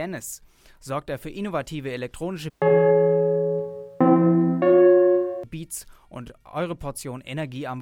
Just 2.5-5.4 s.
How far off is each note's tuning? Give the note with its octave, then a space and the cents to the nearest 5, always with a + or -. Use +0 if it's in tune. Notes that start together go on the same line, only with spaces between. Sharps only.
E3 +5 G#4 +35 C#5 +0
F3 -35 C4 -20 E4 +5
F4 +40 C#5 +0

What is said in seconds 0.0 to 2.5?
Dennis sorgt er für innovative elektronische